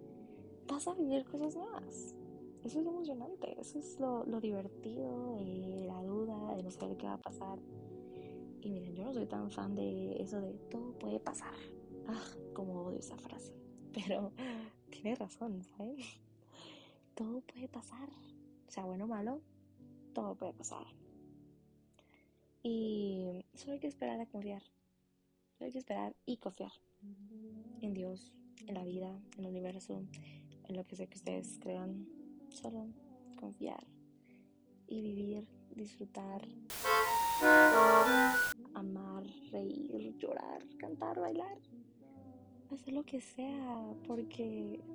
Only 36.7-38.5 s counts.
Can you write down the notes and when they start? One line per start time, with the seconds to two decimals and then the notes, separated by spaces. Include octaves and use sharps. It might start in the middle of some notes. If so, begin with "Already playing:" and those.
36.85 A4 C5 F5 B5 C#6 G6
37.07 A#5
37.41 D#4 F4 F#4 B4
37.71 A3 C#4 A#4 D5
38.05 C4 B4 A5
38.32 F#6